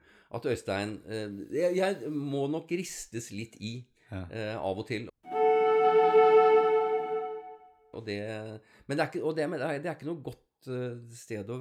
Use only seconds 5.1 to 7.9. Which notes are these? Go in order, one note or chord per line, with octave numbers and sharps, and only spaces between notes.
A4 F#5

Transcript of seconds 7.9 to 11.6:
Og det, men det er ikke, det, det er, det er ikke noe godt eh, sted å